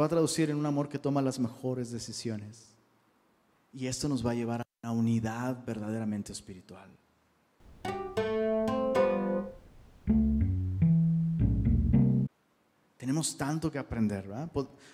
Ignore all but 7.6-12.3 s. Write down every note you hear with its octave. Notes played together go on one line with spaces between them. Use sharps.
F#4 G4
A3
C4
F3 G3 B3
C#2 A3
F#2
E3
A#1 G#2 C#4
A#1 D#2 B2 A3
C3 G3 A3 A#3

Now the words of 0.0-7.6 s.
va a traducir en un amor que toma las mejores decisiones. Y esto nos va a llevar a una unidad verdaderamente espiritual.